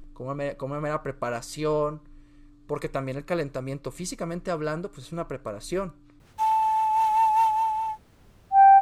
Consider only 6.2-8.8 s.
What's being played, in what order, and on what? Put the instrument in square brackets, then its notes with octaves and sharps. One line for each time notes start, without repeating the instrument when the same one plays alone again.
[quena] A5
[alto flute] G5